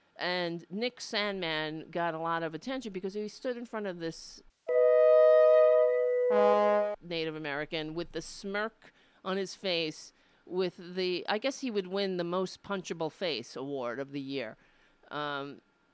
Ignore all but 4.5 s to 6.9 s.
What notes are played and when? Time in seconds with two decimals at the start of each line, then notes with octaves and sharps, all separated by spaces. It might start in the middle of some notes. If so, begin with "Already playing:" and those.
4.69 B4 D#5
6.31 G#3